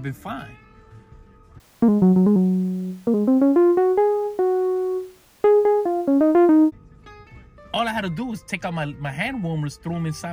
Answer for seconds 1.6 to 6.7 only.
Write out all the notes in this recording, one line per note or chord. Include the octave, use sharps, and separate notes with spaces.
A#3
G#3
F#3
F#3
G#3
F#3
A#3
G#3
C4
C#4
F4
F#4
G#4
F#4
G#4
G#4
F4
C#4
D#4
F4
D#4